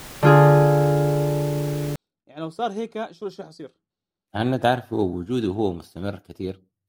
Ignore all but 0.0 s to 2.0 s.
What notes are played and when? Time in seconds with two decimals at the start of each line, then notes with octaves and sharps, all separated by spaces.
0.23 D3 F4 G#4